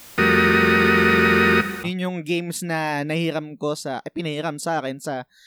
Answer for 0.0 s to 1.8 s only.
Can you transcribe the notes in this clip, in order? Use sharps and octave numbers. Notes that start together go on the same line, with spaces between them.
F2 G3 A3 F#4 A#4 D#6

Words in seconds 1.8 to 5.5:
Yun yung games na nahiram ko sa, eh, pinahiram sa akin sa